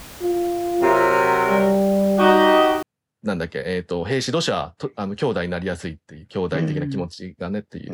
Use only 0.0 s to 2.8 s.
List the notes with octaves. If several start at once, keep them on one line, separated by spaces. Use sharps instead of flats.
F4
C3 F#3 A#4
G3
D#4 F#4 G4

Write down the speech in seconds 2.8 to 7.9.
なんだっけ、えっ、と、兵士同士は、とあの、兄弟になりやすいっていう、兄弟的な気持ちがねっていう。